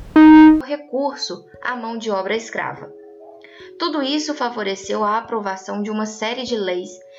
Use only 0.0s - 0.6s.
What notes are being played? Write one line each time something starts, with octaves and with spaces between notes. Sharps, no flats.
D#4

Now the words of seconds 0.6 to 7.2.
recurso à mão de obra escrava. Tudo isso favoreceu a aprovação de uma série de leis